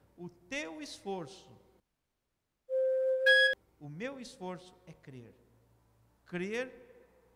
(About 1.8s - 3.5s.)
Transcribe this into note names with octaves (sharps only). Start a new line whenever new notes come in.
C5
G#6